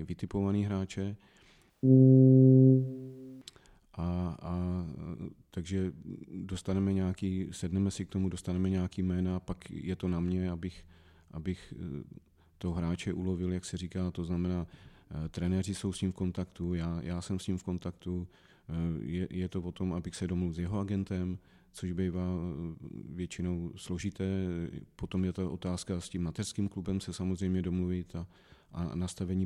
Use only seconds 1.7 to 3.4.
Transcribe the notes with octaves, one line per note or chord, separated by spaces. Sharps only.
C3